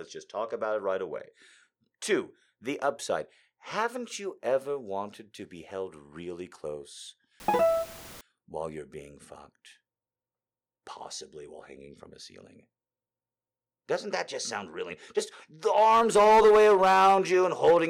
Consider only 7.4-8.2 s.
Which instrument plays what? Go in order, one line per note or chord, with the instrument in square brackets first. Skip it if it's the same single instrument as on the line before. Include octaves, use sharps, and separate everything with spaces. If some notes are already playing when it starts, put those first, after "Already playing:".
[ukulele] G#5
B4
E5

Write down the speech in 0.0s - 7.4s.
Let's just talk about it right away. Two, the upside. Haven't you ever wanted to be held really close